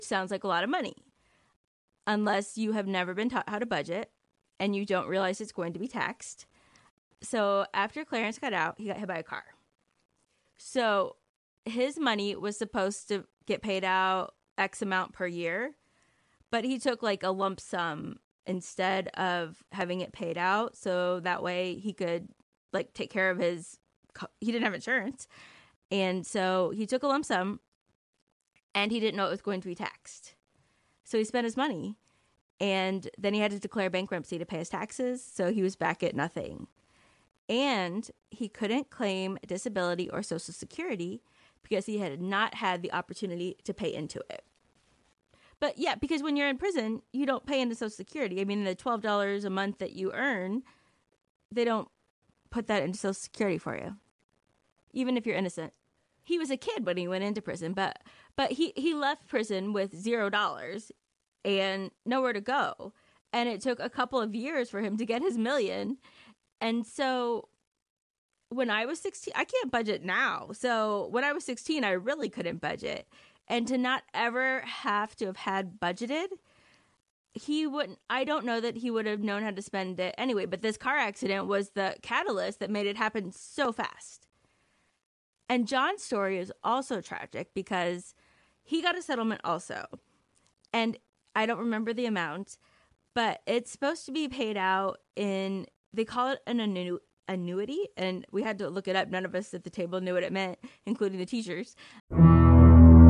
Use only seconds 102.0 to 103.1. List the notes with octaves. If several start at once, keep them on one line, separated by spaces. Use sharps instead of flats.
E2 E3
B2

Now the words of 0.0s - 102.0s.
sounds like a lot of money, unless you have never been taught how to budget and you don't realize it's going to be taxed. So after Clarence got out, he got hit by a car. So his money was supposed to get paid out X amount per year, but he took like a lump sum instead of having it paid out. So that way he could like take care of his, he didn't have insurance. And so he took a lump sum and he didn't know it was going to be taxed. So he spent his money and then he had to declare bankruptcy to pay his taxes. So he was back at nothing. And he couldn't claim disability or Social Security because he had not had the opportunity to pay into it. But yeah, because when you're in prison, you don't pay into Social Security. I mean, the $12 a month that you earn, they don't put that into Social Security for you, even if you're innocent. He was a kid when he went into prison, but but he he left prison with zero dollars and nowhere to go. And it took a couple of years for him to get his million. And so when I was 16, I can't budget now. So when I was 16, I really couldn't budget. And to not ever have to have had budgeted, he wouldn't, I don't know that he would have known how to spend it anyway. But this car accident was the catalyst that made it happen so fast. And John's story is also tragic because he got a settlement also. And I don't remember the amount, but it's supposed to be paid out in, they call it an annu- annuity. And we had to look it up. None of us at the table knew what it meant, including the teachers.